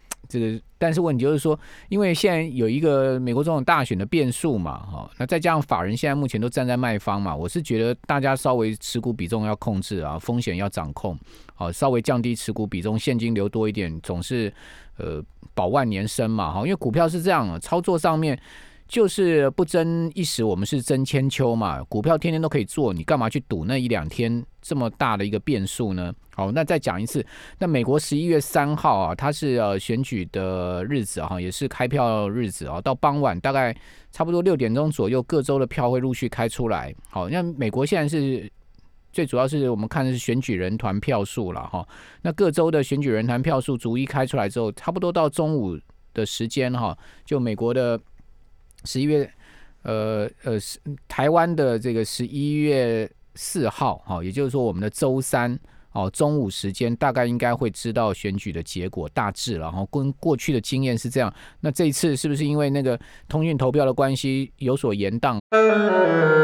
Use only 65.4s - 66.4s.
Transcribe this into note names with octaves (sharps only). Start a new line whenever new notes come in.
A3
G#3
F#3
E3
D#3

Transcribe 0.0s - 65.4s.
这个，但是问题就是说，因为现在有一个美国总统大选的变数嘛，哈，那再加上法人现在目前都站在卖方嘛，我是觉得大家稍微持股比重要控制啊，风险要掌控，好，稍微降低持股比重，现金流多一点，总是呃保万年生嘛，哈，因为股票是这样，操作上面。就是不争一时，我们是争千秋嘛。股票天天都可以做，你干嘛去赌那一两天这么大的一个变数呢？好，那再讲一次，那美国十一月三号啊，它是呃选举的日子哈，也是开票日子啊。到傍晚大概差不多六点钟左右，各州的票会陆续开出来。好，那美国现在是最主要是我们看的是选举人团票数了哈。那各州的选举人团票数逐一开出来之后，差不多到中午的时间哈，就美国的。十一月，呃呃，是台湾的这个十一月四号，哈，也就是说我们的周三。哦，中午时间大概应该会知道选举的结果大致，然后跟过去的经验是这样。那这一次是不是因为那个通讯投票的关系有所延宕？